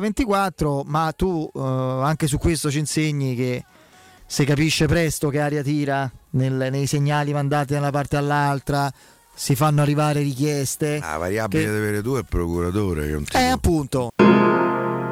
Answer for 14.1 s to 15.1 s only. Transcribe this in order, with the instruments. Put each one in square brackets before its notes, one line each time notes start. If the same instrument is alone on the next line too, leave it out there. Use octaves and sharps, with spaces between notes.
[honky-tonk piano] C3 F3 A#3 [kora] G#3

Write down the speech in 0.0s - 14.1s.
24, ma tu eh, anche su questo ci insegni che si capisce presto che aria tira nel- nei segnali mandati da una parte all'altra, si fanno arrivare richieste. La variabile che- di avere tu è il procuratore. Che è un tipo, Eh, appunto, un